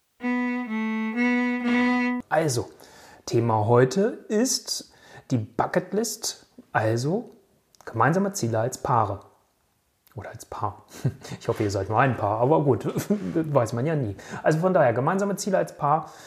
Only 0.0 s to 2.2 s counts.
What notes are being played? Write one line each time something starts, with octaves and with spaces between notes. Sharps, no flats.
B3
A3
B3
B3